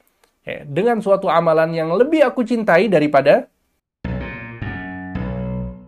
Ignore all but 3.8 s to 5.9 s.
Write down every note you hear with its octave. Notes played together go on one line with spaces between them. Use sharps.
B1
A#2
F#2
B1